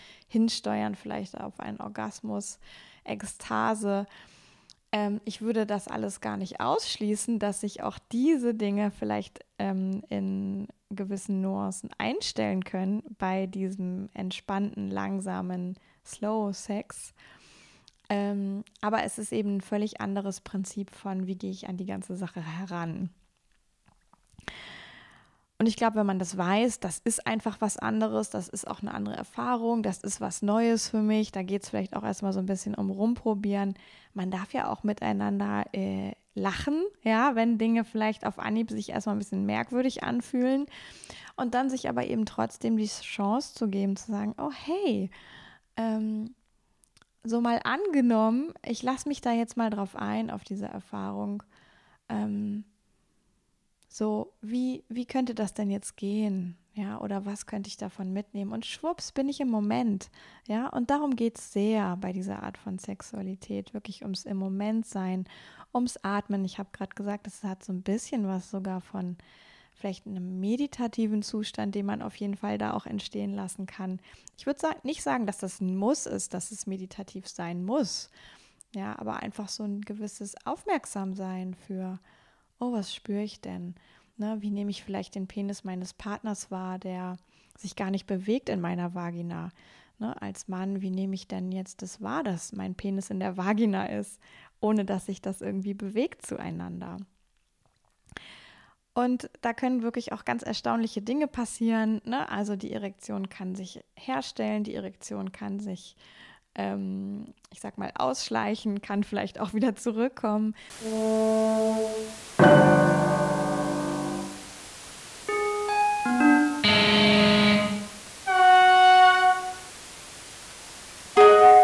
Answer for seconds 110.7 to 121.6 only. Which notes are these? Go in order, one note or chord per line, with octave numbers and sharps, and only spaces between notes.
A3
G1 D#3 F3 D5 F#5 F#6
G#4
G#5
B3
D4
G#3 A4
F#4 F#5
G#4 D#5 F#5